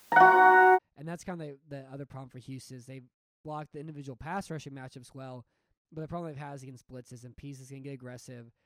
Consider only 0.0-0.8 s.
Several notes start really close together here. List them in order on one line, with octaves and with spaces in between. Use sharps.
A#5 F#5 F#4